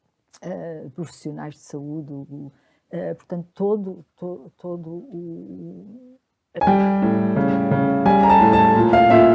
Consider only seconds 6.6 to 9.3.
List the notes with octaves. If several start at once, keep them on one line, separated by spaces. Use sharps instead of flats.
G#5
G3 G5
A2
C#3
C#3
G3 G#5
A#5
A5
A2
A5
A#2
F5
A#2 E5